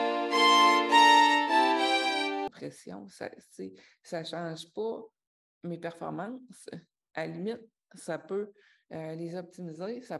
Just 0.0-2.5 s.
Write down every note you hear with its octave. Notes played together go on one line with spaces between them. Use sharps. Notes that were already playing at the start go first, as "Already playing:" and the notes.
Already playing: A#3 D4 F4
A#3 D4 F4 A4 C6
D4 A4 A#5
C4 E4 G4 A5
G5
D4 G4